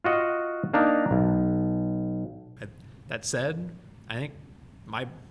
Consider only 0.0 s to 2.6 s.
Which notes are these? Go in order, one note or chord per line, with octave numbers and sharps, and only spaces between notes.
F4 F#4 D#5 F#5
A#3 D4 D#4 A#4
B1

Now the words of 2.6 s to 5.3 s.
I, that said, I think my